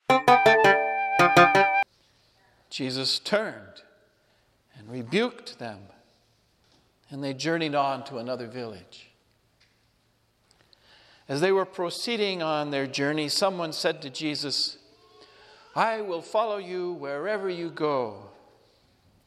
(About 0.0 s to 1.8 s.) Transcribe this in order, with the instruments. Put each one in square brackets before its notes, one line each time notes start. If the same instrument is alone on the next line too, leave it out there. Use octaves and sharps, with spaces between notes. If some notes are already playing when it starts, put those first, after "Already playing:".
[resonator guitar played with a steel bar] C4
[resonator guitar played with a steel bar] B3 [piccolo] G5
[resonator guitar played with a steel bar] A3
[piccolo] A5
[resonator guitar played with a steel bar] G3 [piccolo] G5
[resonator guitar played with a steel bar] F3
F3
G3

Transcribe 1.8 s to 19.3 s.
Jesus turned and rebuked them, and they journeyed on to another village. As they were proceeding on their journey, someone said to Jesus, I will follow you wherever you go.